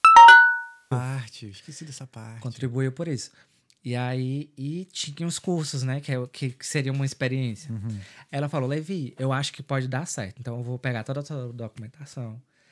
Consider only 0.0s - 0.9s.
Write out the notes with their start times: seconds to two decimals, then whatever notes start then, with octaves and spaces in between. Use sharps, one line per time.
0.05 E6
0.16 A#5
0.28 F#6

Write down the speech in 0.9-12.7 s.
parte. Esqueci dessa parte. contribuiu por isso. E aí, e tinha os cursos, né? Que, é- que, que seria uma experiência. Uhum. Ela falou, Levi, eu acho que pode dar certo. Então eu vou pegar toda a sua documentação